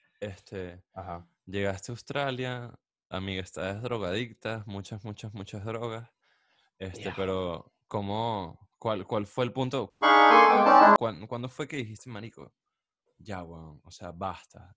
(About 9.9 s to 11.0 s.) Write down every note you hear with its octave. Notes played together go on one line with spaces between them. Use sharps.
D4 D#4 G#4 F5 B5 C#6
A#3 A4 G#5 C6
G#3 B3 G5 D6
C4 C#4 D#4 D5 A5
G#3 D4 E4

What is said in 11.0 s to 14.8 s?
cuán- ¿Cuándo fue que dijiste, marico? Ya, weón, o sea, basta.